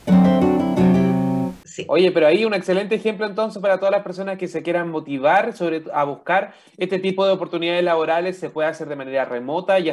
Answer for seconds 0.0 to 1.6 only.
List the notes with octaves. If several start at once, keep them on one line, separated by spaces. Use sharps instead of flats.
D3 F#3 C4 D5 F#5
C5 E5
D4 F#4
E4
C3 F#3 C4 D4 F#4
E4 G4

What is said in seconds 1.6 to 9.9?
Oye, pero ahí un excelente ejemplo entonces para todas las personas que se quieran motivar sobre, a buscar este tipo de oportunidades laborales, se puede hacer de manera remota, ya